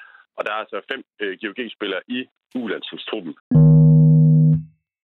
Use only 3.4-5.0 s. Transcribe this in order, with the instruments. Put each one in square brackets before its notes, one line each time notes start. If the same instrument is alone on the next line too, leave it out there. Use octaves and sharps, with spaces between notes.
[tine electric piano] D#3 B3